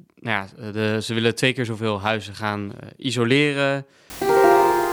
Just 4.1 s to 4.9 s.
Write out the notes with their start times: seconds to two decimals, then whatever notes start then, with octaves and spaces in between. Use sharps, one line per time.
4.22 G4
4.29 A#4
4.36 C5
4.44 F4
4.51 G#4